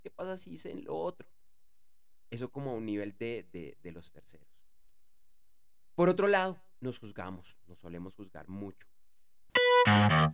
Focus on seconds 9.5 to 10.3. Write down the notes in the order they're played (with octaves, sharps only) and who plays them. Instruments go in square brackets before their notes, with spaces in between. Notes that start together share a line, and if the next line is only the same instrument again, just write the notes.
[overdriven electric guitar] B4
G#2
D#2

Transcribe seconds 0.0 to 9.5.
¿Qué pasa si dicen lo otro? Eso como a un nivel de, de los terceros. Por otro lado, nos juzgamos, nos solemos juzgar mucho.